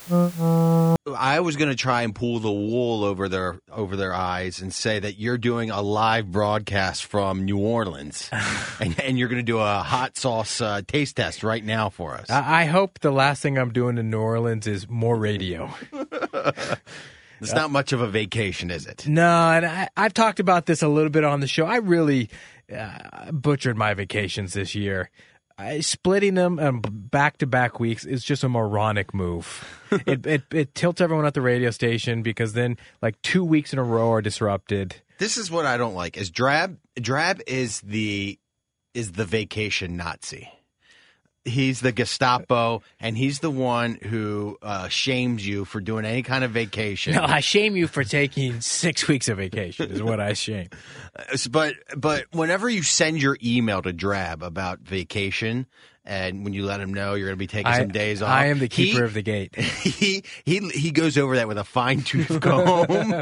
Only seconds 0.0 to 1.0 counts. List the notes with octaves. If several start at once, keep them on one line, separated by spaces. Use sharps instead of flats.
F3
E3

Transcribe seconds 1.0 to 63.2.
I was going to try and pull the wool over their over their eyes and say that you're doing a live broadcast from New Orleans, and, and you're going to do a hot sauce uh, taste test right now for us. I I hope the last thing I'm doing in New Orleans is more radio. it's not much of a vacation, is it? No, and I, I've talked about this a little bit on the show. I really uh, butchered my vacations this year. I, splitting them um, back to back weeks is just a moronic move. it, it it tilts everyone at the radio station because then like two weeks in a row are disrupted. This is what I don't like. Is drab? Drab is the is the vacation Nazi. He's the Gestapo, and he's the one who uh, shames you for doing any kind of vacation. No, I shame you for taking six weeks of vacation. Is what I shame. But but whenever you send your email to Drab about vacation, and when you let him know you're going to be taking I, some days off, I am the keeper he- of the gate. He he he goes over that with a fine tooth comb,